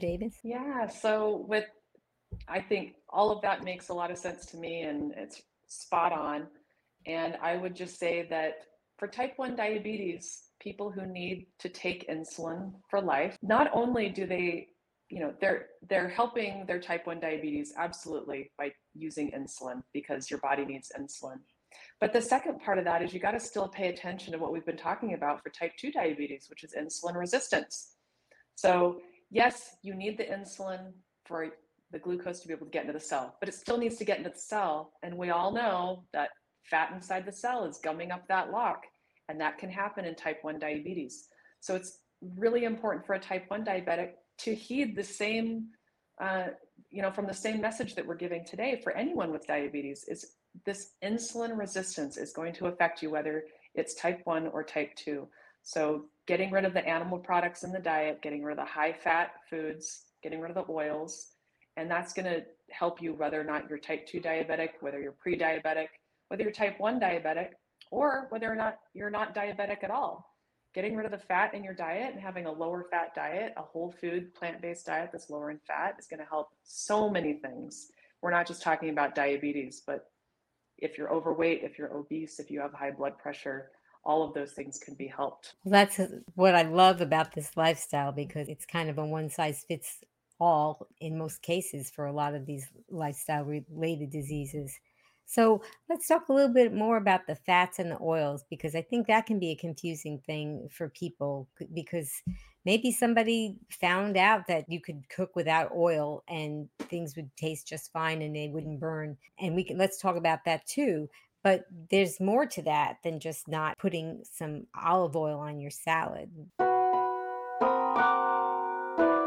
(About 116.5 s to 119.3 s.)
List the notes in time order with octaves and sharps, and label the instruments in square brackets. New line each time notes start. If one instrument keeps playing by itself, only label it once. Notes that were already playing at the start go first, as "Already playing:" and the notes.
[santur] F#4 B4
B5
C4 A#4 B5 D#6
A#4 F#5 A#5 D6
E4 B4 D5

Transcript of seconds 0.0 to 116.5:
Davis? Yeah. So, with I think all of that makes a lot of sense to me and it's spot on. And I would just say that for type 1 diabetes, people who need to take insulin for life, not only do they you know they're they're helping their type 1 diabetes absolutely by using insulin because your body needs insulin but the second part of that is you got to still pay attention to what we've been talking about for type 2 diabetes which is insulin resistance so yes you need the insulin for the glucose to be able to get into the cell but it still needs to get into the cell and we all know that fat inside the cell is gumming up that lock and that can happen in type 1 diabetes so it's really important for a type 1 diabetic to heed the same, uh, you know, from the same message that we're giving today for anyone with diabetes is this insulin resistance is going to affect you whether it's type 1 or type 2. So getting rid of the animal products in the diet, getting rid of the high fat foods, getting rid of the oils, and that's going to help you whether or not you're type 2 diabetic, whether you're pre-diabetic, whether you're type 1 diabetic, or whether or not you're not diabetic at all getting rid of the fat in your diet and having a lower fat diet, a whole food plant based diet that's lower in fat is going to help so many things. We're not just talking about diabetes, but if you're overweight, if you're obese, if you have high blood pressure, all of those things can be helped. That's what I love about this lifestyle because it's kind of a one size fits all in most cases for a lot of these lifestyle related diseases. So let's talk a little bit more about the fats and the oils because I think that can be a confusing thing for people because maybe somebody found out that you could cook without oil and things would taste just fine and they wouldn't burn. And we can let's talk about that too. But there's more to that than just not putting some olive oil on your salad.